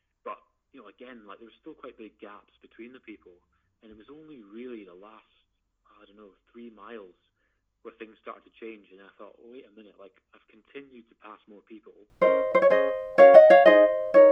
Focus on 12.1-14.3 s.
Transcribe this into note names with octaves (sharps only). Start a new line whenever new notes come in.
F4 A#4 C5 D#5
C#4
C5
C#5
C#4 G#4 C5 D#5
C#4 F#4 A#4 C#5 F5
D#5 F#5
C#5 F5
D#4 G#4 C5 D#5
D#4 A#4 C#5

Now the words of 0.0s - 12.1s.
But, you know, again, like there were still quite big gaps between the people and it was only really the last, I don't know, three miles where things started to change. And I thought, oh, wait a minute, like I've continued to pass more people